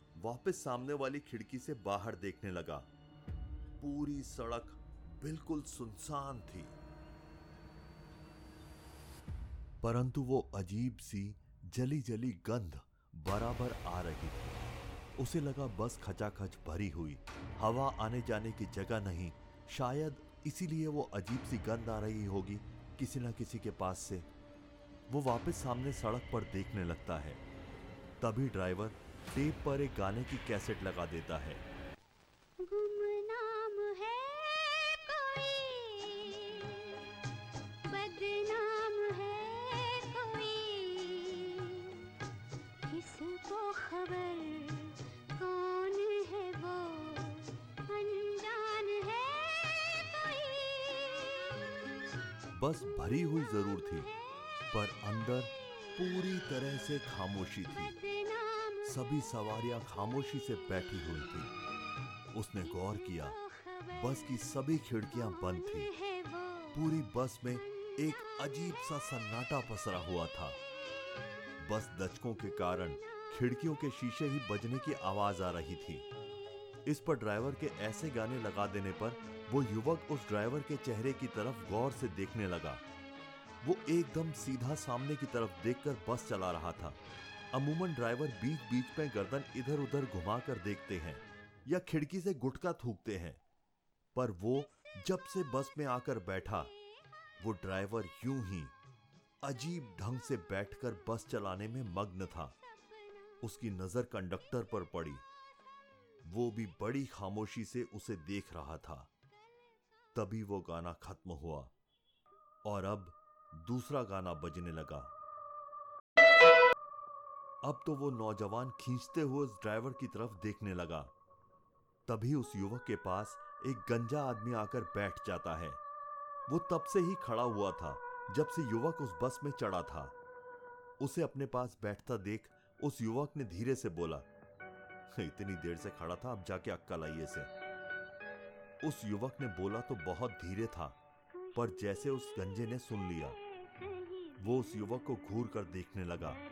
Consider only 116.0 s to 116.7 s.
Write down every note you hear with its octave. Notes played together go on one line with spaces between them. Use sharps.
E5
B4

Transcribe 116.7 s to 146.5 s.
अब तो वो नौजवान खींचते हुए उस ड्राइवर की तरफ़ देखने लगा। तभी उस युवक के पास एक गंजा आदमी आकर बैठ जाता है। वो तब से ही खड़ा हुआ था, जब से युवक उस बस में चढ़ा था। उसे अपने पास बैठता देख उस युवक ने धीरे से बोला इतनी देर से खड़ा था, अब जाके अक्कल आई से। उस युवक ने बोला तो बहुत धीरे था, पर जैसे उस गंजे ने सुन लिया, वो उस युवक को घूर कर देखने लगा,